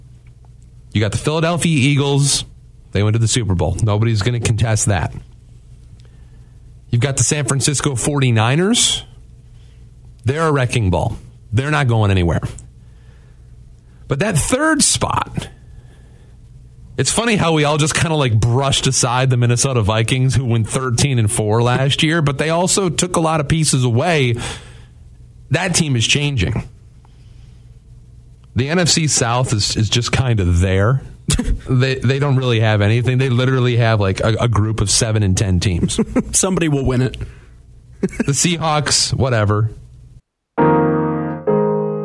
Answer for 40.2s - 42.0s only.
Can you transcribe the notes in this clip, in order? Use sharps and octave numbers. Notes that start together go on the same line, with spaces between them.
F2 D#3 A#3 D#4 A#4
D#3 G#3 D#4 G#4 C5